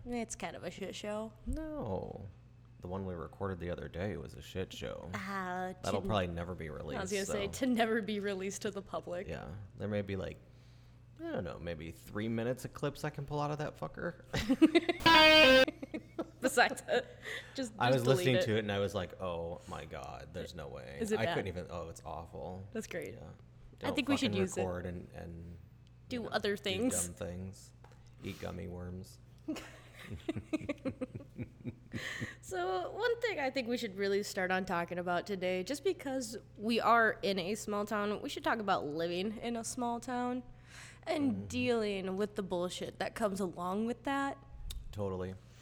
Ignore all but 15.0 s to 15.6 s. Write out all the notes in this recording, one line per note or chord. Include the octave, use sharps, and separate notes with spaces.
E4
D#4
C4